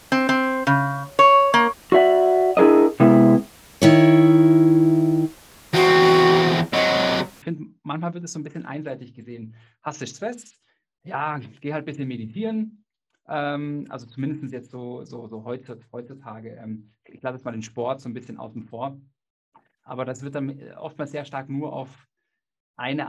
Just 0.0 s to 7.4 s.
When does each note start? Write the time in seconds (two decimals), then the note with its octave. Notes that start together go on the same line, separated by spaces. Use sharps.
0.12 C4
0.29 C4
0.67 C#3
1.19 C#5
1.54 A#3
1.92 F#4 D5 E5 F#5
2.57 D4 E4 G#4 A#4 D#5
3.00 C3 G#3 B3 E4
3.82 D#3 E4 C#5
5.74 E2 C4 F#4
6.73 C3 F#3 D#5